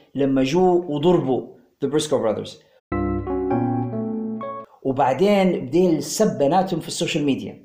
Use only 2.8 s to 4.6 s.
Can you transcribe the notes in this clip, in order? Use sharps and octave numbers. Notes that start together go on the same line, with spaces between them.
C2 G2 F4 E6 B6
C#4 F#4
A#2 B3 C#4 G5
A3
C#5 C#6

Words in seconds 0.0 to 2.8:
لما جو وضربوا the Briscoe Brothers